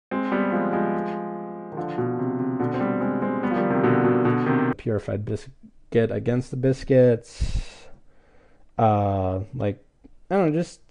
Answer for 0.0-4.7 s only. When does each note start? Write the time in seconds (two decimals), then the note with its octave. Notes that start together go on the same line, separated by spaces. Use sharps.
0.11 G#3 C4
0.32 G3 B3
0.52 F3 G#3
0.73 F3 G#3
1.72 D#3
1.77 D3 F3
1.98 B2
2.19 C3
2.40 C3
2.60 B2 D3
2.74 C4
2.80 G3 B3
3.01 G#3 C4
3.22 G#3 C4
3.43 G3 B3
3.51 F3
3.56 D#3 G3
3.70 C3 D#3
3.83 B2 D3
4.04 B2
4.25 B2 D3
4.46 C3 D#3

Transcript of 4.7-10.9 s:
purified biscuit against the Biskits. Uh like i don't know just